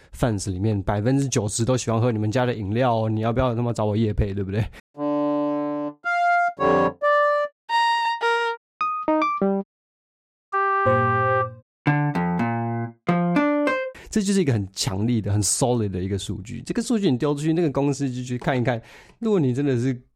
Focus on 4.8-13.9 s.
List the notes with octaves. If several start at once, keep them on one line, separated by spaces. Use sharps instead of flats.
D3
F5
F2 D3 G3 C#5
D5
A#5
A#4
D#6
D#4
D6
G3
G4
G2 A#2 C5
D3
F2
A#2
F3
D4
C5